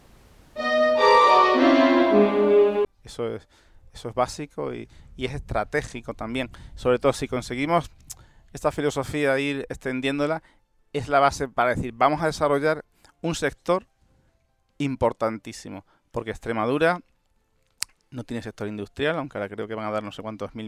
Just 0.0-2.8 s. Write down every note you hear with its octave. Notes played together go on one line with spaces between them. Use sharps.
B3 D#5
G#4 A4 B4 C5 A#5 D6
F#4 D5 D#5
C4 C#4 E4 F4
G#3 D4
G#3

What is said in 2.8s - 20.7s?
Eso es, eso es básico y, y es estratégico también. Sobre todo si conseguimos esta filosofía ir extendiéndola, es la base para decir, vamos a desarrollar un sector importantísimo. Porque Extremadura no tiene sector industrial, aunque ahora creo que van a dar no sé cuántos mil